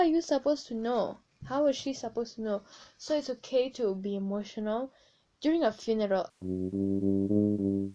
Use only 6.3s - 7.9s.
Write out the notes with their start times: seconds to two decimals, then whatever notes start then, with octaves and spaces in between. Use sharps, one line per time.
6.43 F#2
6.72 G2
7.01 G2
7.29 G#2
7.58 G2